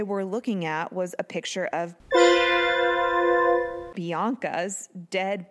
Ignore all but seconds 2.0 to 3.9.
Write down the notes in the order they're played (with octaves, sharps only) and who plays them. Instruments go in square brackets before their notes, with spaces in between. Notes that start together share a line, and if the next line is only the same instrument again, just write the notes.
[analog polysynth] F4 B4 C5 A6